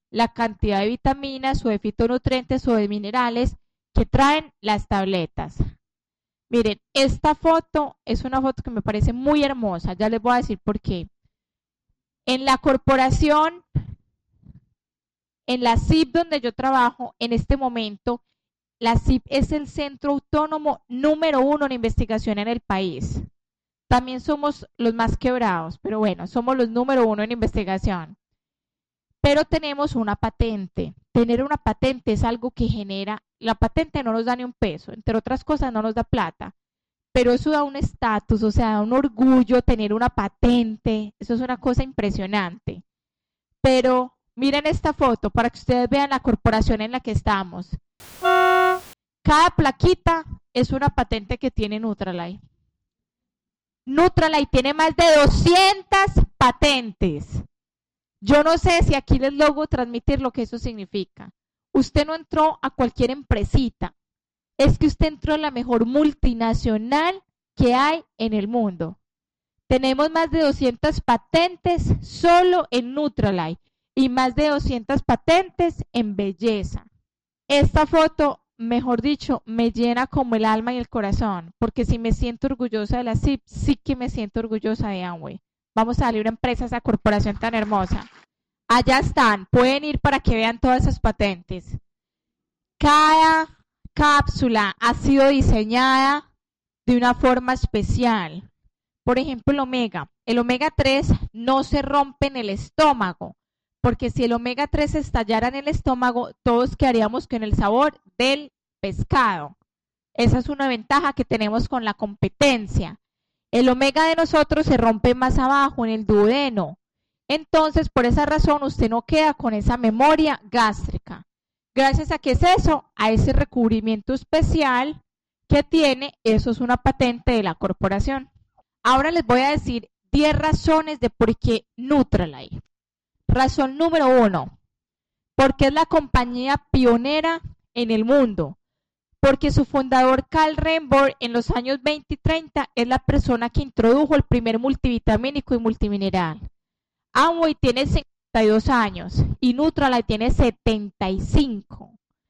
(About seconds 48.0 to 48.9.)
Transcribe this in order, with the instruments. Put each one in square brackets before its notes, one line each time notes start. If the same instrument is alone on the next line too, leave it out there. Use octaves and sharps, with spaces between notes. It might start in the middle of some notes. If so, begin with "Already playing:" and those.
[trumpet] F#4 [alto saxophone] F5